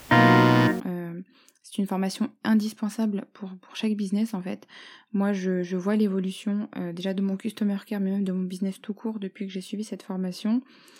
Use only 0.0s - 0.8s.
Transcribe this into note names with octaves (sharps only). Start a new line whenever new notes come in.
B2 F#3 A#3 D#4 F4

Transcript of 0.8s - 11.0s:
euh, c'est une formation indispensable pour, pour chaque business, en fait. Moi, je, je vois l'évolution euh, déjà de mon Customer Care, mais même de mon business tout court depuis que j'ai suivi cette formation.